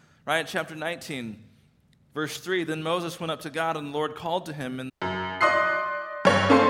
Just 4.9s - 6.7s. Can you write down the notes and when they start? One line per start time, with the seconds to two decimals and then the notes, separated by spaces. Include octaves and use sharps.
5.02 F#2
5.41 D5 D#5 C6 D#6 F#6 C7
6.25 G2 C#5
6.49 A#3 C#4 D4 A4 C5